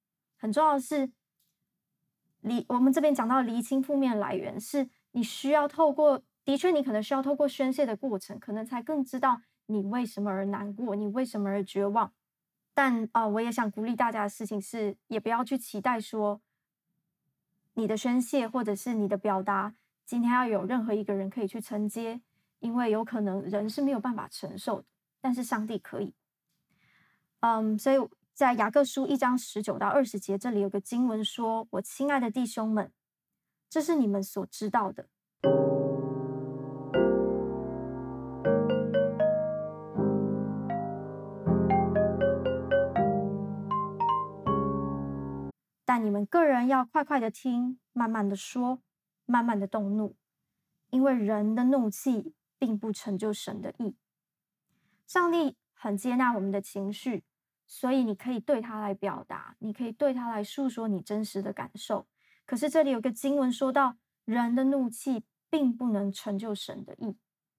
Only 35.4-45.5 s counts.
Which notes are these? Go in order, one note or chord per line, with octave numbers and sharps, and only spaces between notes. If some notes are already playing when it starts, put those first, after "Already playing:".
C3 D#3 G3 C#4 G#4 C#5
C2 C3 G3 A#3 F4 C5
G#2 D#3 A#3 C#5
C5
C#5
D#5
G#2 D#3 G3 C4
F5
F2 C3 F3 G#3
G5
D#5
C#5
C5
C#5
G#2 D#3 G3 F5
C6
A#5
C6
C#2 C#3 G3 C#4 C#6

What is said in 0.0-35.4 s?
很重要的是，离我们这边讲到厘清负面来源，是你需要透过，的确，你可能需要透过宣泄的过程，可能才更知道你为什么而难过，你为什么而绝望。但啊、呃，我也想鼓励大家的事情是，也不要去期待说。你的宣泄或者是你的表达，今天要有任何一个人可以去承接，因为有可能人是没有办法承受的，但是上帝可以。嗯，所以在雅各书一章十九到二十节，这里有个经文说：“我亲爱的弟兄们，这是你们所知道的，